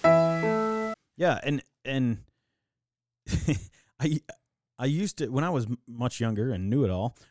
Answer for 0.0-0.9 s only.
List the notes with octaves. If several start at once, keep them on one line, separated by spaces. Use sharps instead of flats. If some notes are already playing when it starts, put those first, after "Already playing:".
E3 E5
A3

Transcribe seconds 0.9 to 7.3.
yeah, and and I I used to when I was much younger and knew it all.